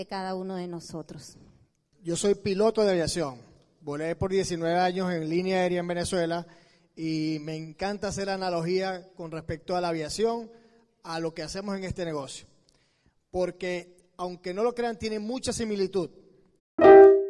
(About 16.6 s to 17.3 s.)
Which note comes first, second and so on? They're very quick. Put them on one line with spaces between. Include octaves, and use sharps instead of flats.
E4 D#5 G4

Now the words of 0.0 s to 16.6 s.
cada uno de nosotros. Yo soy piloto de aviación, volé por 19 años en línea aérea en Venezuela y me encanta hacer analogía con respecto a la aviación, a lo que hacemos en este negocio, porque aunque no lo crean, tiene mucha similitud.